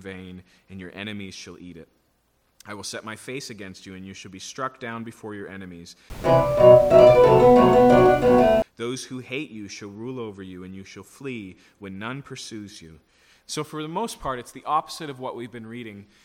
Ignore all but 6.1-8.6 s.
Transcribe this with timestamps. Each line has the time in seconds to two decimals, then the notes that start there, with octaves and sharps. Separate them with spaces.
6.24 C3 E3 D5
6.57 B2 F#3
6.90 F#3 E5
6.94 B2 D5
7.07 D5
7.15 B4
7.23 C3 F#3 A4
7.40 B3
7.56 C3 F#3 A3
7.73 B3
7.89 C3 F#3 D4
7.97 F#4
8.05 D4
8.22 A2 F#3 B3
8.38 A3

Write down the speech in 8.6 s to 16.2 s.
Those who hate you shall rule over you, and you shall flee when none pursues you. So, for the most part, it's the opposite of what we've been reading.